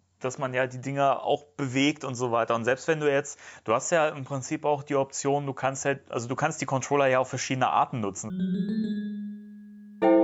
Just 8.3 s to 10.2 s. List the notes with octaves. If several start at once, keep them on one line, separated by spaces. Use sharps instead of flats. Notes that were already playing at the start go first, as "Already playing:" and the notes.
Already playing: F3 F#3
G3
G#3
A3
G#3
G3 E4 A4 C5 E5 G5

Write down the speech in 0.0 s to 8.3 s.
dass man ja die Dinger auch bewegt und so weiter. Und selbst wenn du jetzt, du hast ja im Prinzip auch die Option, du kannst halt, also du kannst die Controller ja auf verschiedene Arten nutzen.